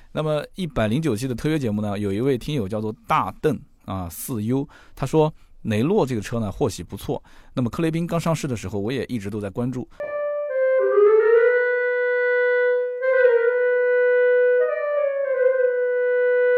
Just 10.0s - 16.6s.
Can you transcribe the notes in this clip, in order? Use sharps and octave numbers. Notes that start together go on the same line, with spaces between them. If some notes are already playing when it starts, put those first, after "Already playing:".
Already playing: D5
C5
G4
G#4
A4
A#4
B4
C5
B4
A#4
B4
D#5
D5
C#5
C5
B4
C5
B4